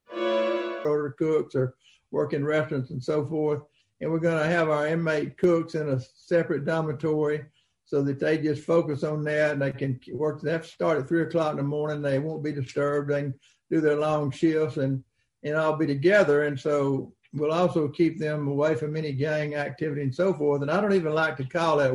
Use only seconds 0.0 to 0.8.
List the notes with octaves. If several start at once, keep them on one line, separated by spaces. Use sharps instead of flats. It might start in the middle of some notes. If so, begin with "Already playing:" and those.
A3 E4 F4 B4 C#5 D5